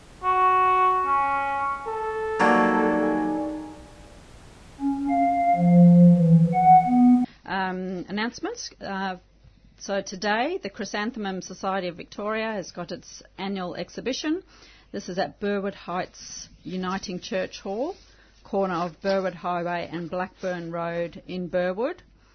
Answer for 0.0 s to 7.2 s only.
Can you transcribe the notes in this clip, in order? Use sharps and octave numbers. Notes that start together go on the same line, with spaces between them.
F#4
C#4
A4
D#3 F#3 G3 A#3 D4
G#5
C#4
F5
F3
E3
F#5
B3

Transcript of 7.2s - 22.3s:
um, announcements. Uh, so today, the Chrysanthemum Society of Victoria has got its annual exhibition. This is at Burwood Heights Uniting Church Hall, corner of Burwood Highway and Blackburn Road in Burwood.